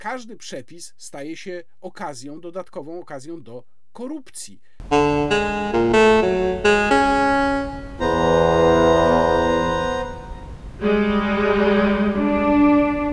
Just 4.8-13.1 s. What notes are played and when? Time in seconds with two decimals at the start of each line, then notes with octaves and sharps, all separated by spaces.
4.92 D3
5.31 G#3
5.73 A#2
5.93 A3
6.22 F#3
6.65 G#3
6.91 C#4
8.00 E2 B3 C5 A#5
10.80 G3 G#3
12.16 D4